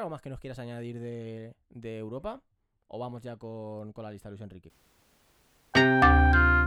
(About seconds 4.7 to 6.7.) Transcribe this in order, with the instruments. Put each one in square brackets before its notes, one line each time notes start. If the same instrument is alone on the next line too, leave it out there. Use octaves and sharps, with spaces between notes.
[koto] C3 A#5 [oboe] G5
[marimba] D2 D6 A6
[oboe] F4 [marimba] G6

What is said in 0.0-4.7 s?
¿Algo más que nos quieras añadir de, de Europa? ¿O vamos ya con, con la lista de Luis Enrique?